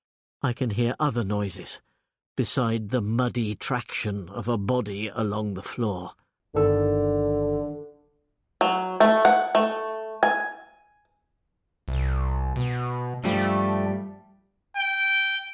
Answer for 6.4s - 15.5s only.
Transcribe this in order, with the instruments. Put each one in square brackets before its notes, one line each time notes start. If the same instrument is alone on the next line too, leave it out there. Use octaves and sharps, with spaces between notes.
[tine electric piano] G1 D#3 A4 [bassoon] D3
[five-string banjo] F#3
A3
F#5
A3
G#5
[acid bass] C2
B2
[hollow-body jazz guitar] G2 F3 G3 [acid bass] A3
[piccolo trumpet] G5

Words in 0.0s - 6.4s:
I can hear other noises beside the muddy traction of a body along the floor.